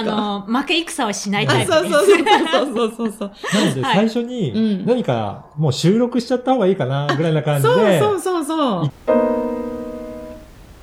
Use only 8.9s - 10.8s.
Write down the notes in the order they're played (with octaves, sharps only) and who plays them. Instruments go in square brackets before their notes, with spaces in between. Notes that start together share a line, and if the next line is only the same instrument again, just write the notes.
[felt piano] A#3 B3 D#4 C5 D#5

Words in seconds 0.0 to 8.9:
の、負け戦はしないあ、タイプです。そうそうそうそうそうそう。なので、はい最初うんに、何か、もう収録しちゃった方がいいかな、ぐらいな感じそうで、そうそうそう一。